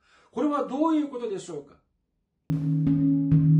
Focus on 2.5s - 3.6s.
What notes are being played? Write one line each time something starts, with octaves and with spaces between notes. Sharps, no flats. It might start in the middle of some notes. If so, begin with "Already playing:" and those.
Already playing: D#3 C#4
C#4
D#3